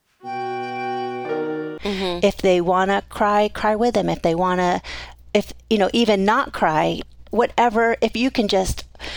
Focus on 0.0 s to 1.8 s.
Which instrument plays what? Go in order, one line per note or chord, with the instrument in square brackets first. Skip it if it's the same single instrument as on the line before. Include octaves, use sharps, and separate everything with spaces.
[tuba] B2 [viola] F#4 [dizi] G5
[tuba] D#3 [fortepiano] A#4 D5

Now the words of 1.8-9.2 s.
Mm-hmm. If they want to cry, cry with them. If they want to, if you know, even not cry, whatever. If you can just.